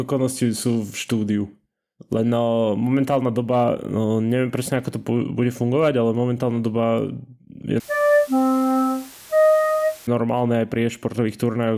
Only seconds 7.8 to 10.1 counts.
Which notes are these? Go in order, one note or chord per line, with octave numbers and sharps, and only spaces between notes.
D5
C4
D#5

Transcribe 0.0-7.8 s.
okolností sú v štúdiu. Len no, momentálna doba, no, neviem presne ako to bude fungovať, ale momentálna doba je